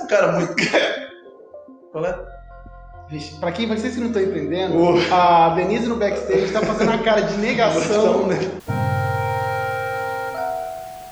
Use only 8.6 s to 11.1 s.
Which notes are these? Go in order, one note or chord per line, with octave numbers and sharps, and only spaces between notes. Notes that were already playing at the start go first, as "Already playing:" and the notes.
G2 A#2 C#3 C4 A#4
E5 F#5